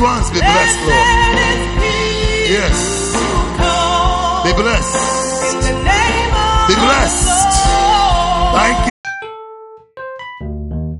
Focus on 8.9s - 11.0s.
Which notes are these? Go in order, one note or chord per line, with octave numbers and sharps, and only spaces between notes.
G5
A4
C5
B5
D2
D#2